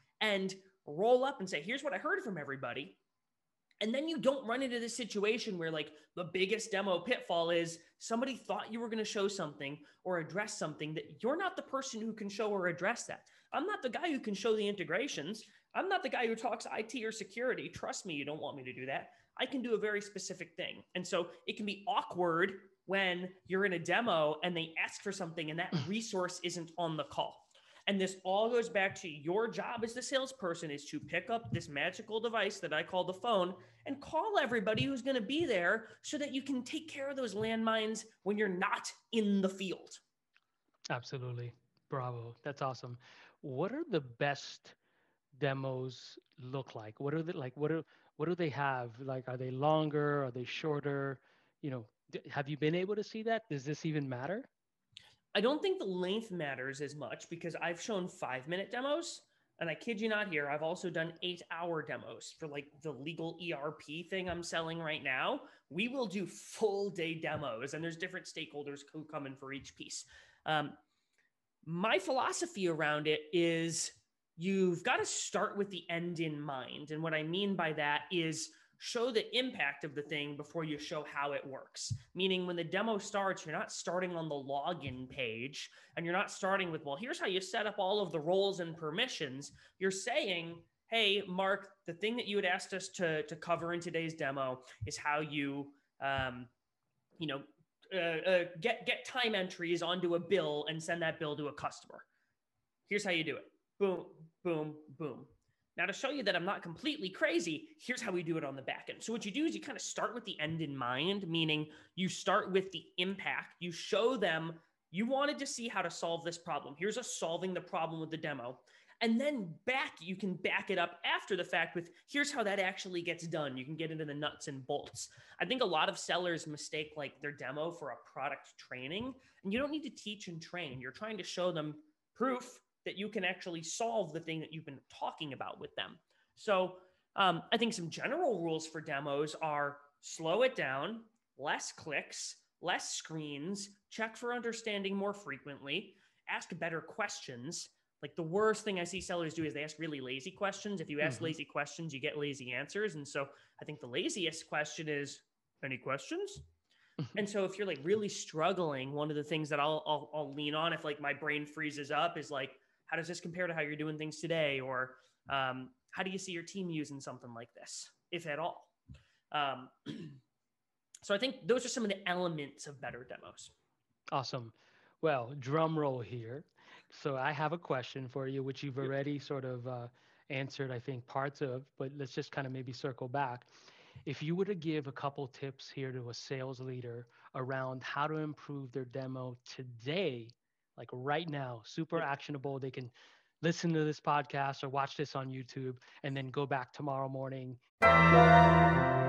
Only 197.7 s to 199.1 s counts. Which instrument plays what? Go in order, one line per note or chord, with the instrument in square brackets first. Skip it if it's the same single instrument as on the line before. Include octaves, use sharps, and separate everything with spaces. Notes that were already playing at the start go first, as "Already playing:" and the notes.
[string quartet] E2 D5 A#5 [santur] C5 E5 G5
[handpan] F4 B4 F5
[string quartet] C3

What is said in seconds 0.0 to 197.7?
and roll up and say, Here's what I heard from everybody. And then you don't run into this situation where, like, the biggest demo pitfall is somebody thought you were going to show something or address something that you're not the person who can show or address that. I'm not the guy who can show the integrations. I'm not the guy who talks IT or security. Trust me, you don't want me to do that. I can do a very specific thing. And so it can be awkward when you're in a demo and they ask for something and that mm. resource isn't on the call. And this all goes back to your job as the salesperson is to pick up this magical device that I call the phone and call everybody who's going to be there so that you can take care of those landmines when you're not in the field. Absolutely. Bravo. That's awesome. What are the best demos look like? What are they like? What are what do they have? Like, are they longer? Are they shorter? You know, have you been able to see that? Does this even matter? I don't think the length matters as much because I've shown five minute demos. And I kid you not here, I've also done eight hour demos for like the legal ERP thing I'm selling right now. We will do full day demos, and there's different stakeholders who come in for each piece. Um, my philosophy around it is you've got to start with the end in mind. And what I mean by that is show the impact of the thing before you show how it works. Meaning, when the demo starts, you're not starting on the login page and you're not starting with, well, here's how you set up all of the roles and permissions. You're saying, hey, Mark, the thing that you had asked us to, to cover in today's demo is how you, um, you know, uh, uh, get get time entries onto a bill and send that bill to a customer. Here's how you do it. Boom, boom, boom. Now, to show you that I'm not completely crazy, here's how we do it on the back end. So, what you do is you kind of start with the end in mind, meaning you start with the impact. You show them you wanted to see how to solve this problem. Here's a solving the problem with the demo. And then back, you can back it up after the fact with here's how that actually gets done. You can get into the nuts and bolts. I think a lot of sellers mistake like their demo for a product training, and you don't need to teach and train. You're trying to show them proof that you can actually solve the thing that you've been talking about with them. So um, I think some general rules for demos are slow it down, less clicks, less screens, check for understanding more frequently, ask better questions. Like the worst thing I see sellers do is they ask really lazy questions. If you ask mm-hmm. lazy questions, you get lazy answers. And so I think the laziest question is any questions? and so if you're like really struggling, one of the things that I'll, I'll, I'll lean on if like my brain freezes up is like, how does this compare to how you're doing things today? Or um, how do you see your team using something like this, if at all? Um, so I think those are some of the elements of better demos. Awesome. Well, drum roll here. So I have a question for you, which you've already sort of uh, answered, I think, parts of, but let's just kind of maybe circle back. If you were to give a couple tips here to a sales leader around how to improve their demo today, like right now, super actionable, they can listen to this podcast or watch this on YouTube and then go back tomorrow morning,